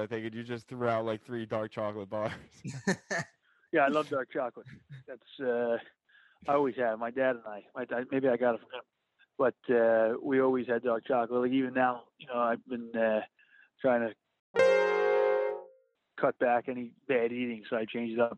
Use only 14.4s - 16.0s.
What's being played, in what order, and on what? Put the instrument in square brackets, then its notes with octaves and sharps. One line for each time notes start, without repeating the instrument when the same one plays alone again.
[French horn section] F#3 G#4 [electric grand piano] A#4 C5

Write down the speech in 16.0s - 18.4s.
cut back any bad eating, so I changed it up.